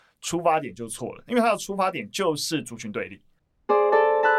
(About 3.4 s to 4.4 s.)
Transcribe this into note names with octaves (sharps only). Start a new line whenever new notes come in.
G#4 C5 D5
A4 D5 A5
A5 B5 E6 F#6